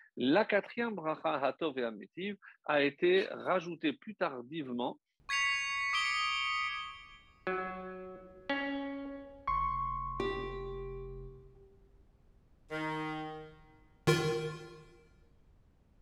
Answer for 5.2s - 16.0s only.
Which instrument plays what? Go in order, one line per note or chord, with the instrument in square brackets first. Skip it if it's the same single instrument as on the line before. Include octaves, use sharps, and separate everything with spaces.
[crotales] C#6 G#6 B6 C#7 F7
D6 D#6 C#7 D7 G7
[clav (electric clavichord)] F#3
C#4
[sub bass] F1 [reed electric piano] C6 C#6
[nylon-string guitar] G4
[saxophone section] D#3
[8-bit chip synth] D#3 F4 A#4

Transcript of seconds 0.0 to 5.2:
La quatrième bracha Hatov et Ametiv a été rajoutée plus tardivement.